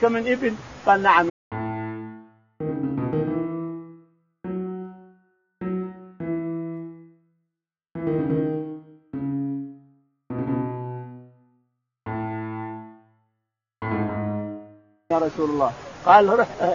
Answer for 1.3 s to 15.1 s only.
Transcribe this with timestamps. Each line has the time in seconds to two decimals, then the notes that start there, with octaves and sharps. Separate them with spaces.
1.52 A2
2.60 D#3
2.69 C#3
2.83 C#3
2.97 B2
3.13 D#3
3.27 E3
4.44 F#3
5.61 F#3
6.20 E3
7.95 E3
8.07 D#3
8.18 C#3
8.30 D#3
9.13 C#3
10.30 B2
10.38 C#3
10.47 B2
12.06 A2
13.82 A2
13.91 G#2
14.09 G#2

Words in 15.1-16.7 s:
يا رسول الله. قال رح